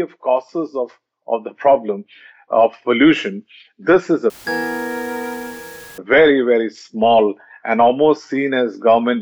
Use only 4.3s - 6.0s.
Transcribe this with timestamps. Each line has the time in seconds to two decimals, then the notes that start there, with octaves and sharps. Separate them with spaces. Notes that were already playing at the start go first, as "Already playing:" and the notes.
4.47 E3 B3 A#4 G#6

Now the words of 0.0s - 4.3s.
of causes of, of the problem of pollution, this is a